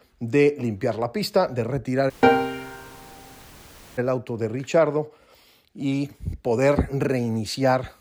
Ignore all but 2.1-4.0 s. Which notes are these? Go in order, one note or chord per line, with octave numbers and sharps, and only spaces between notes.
C3 A#4 G5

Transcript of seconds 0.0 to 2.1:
de limpiar la pista, de retirar